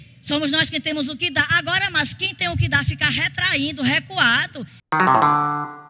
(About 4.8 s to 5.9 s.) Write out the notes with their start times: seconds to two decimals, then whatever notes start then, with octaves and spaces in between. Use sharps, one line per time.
4.92 D#3
5.00 F#3
5.07 C3
5.15 A2
5.22 D3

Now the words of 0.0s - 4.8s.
Somos nós quem temos o que dar. Agora, mas quem tem o que dar fica retraindo, recuado.